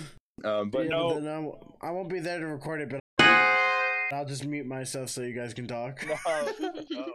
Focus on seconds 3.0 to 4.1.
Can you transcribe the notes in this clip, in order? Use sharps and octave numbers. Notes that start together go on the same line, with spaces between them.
G#4 C5 F#5 A#6 C7 D#7